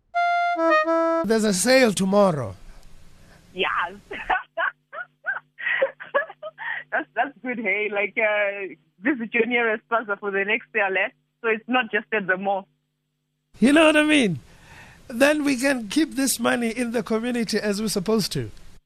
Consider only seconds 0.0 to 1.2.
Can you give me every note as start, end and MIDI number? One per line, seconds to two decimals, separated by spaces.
0.15 0.53 77
0.57 0.69 64
0.70 0.82 75
0.86 1.21 64